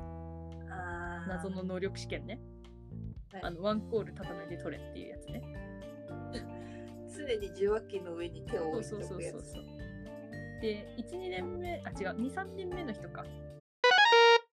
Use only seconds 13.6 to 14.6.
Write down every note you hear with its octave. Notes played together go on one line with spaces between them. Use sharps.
B4
F#5
G#5
A#5
A#4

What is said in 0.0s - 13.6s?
謎の能力試験ね。はいあの、ワンコール立たないで取れっていうやつね。常に受話器の上に手を置いてそうそうおくやつそうそうそう。で、1、2年目、あ、違う、2、3年目の人か。